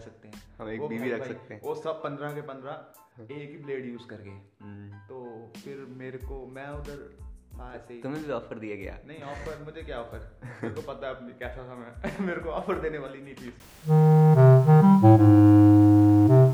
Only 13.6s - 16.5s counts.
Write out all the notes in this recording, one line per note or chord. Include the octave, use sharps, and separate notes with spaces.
D#3
C3
D#3
G3
A2
G#2
C3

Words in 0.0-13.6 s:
सकते हैं। हम एक बीवी रख सकते हैं। वो सब पंद्रह के पंद्रह एक ही ब्लेड यूज़ कर गए। हम्म। तो फिर मेरे को मैं उधर हाँ ऐसे ही तुम्हें भी ऑफ़र दिया गया? नहीं ऑफ़र मुझे क्या ऑफ़र मेरे को पता है कैसा था मैं मेरे को ऑफ़र देने वाली नहीं थी इस